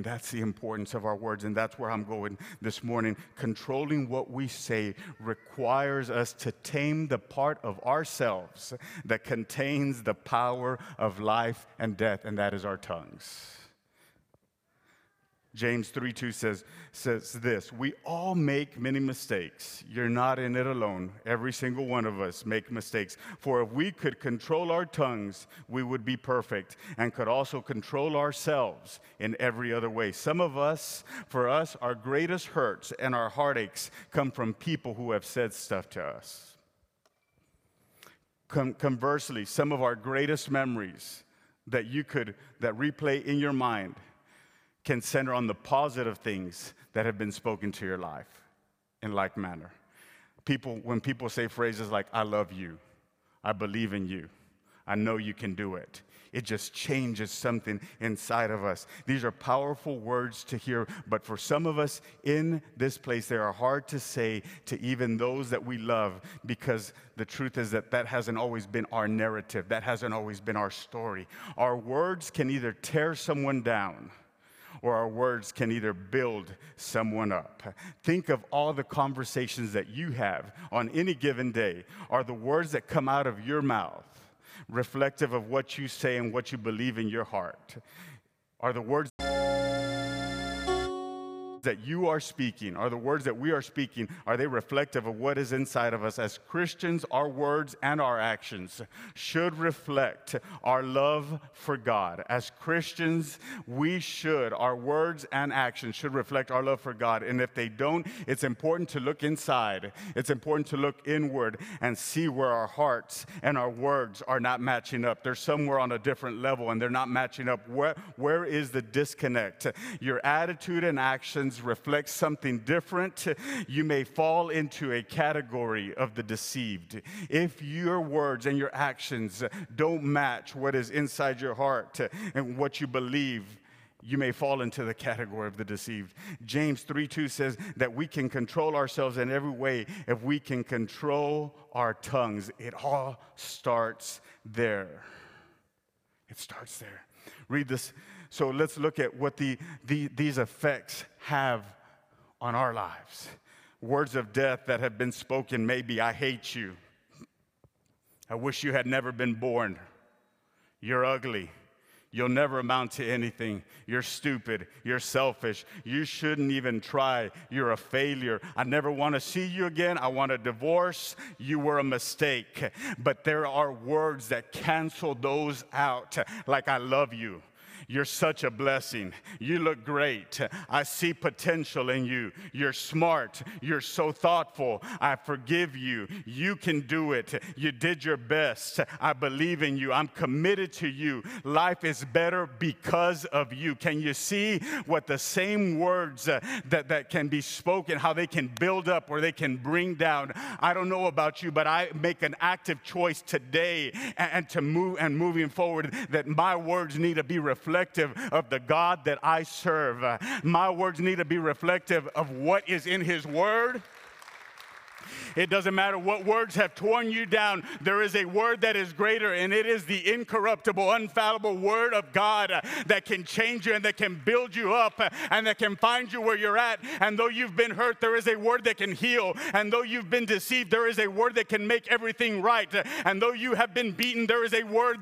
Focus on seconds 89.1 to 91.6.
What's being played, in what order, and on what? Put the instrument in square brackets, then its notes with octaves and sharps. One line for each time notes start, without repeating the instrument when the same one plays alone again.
[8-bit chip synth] B1 F5 A6 [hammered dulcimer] C#3
[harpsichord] F#4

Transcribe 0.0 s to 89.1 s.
that's the importance of our words. And that's where I'm going this morning. Controlling what we say requires us to tame the part of ourselves that contains the power of life and death, and that is our tongues. James 3 2 says, says this We all make many mistakes. You're not in it alone. Every single one of us make mistakes. For if we could control our tongues, we would be perfect and could also control ourselves in every other way. Some of us, for us, our greatest hurts and our heartaches come from people who have said stuff to us. conversely, some of our greatest memories that you could, that replay in your mind, can center on the positive things that have been spoken to your life in like manner. People, when people say phrases like, I love you, I believe in you, I know you can do it, it just changes something inside of us. These are powerful words to hear, but for some of us in this place, they are hard to say to even those that we love because the truth is that that hasn't always been our narrative, that hasn't always been our story. Our words can either tear someone down or our words can either build someone up. Think of all the conversations that you have on any given day. Are the words that come out of your mouth reflective of what you say and what you believe in your heart? Are the words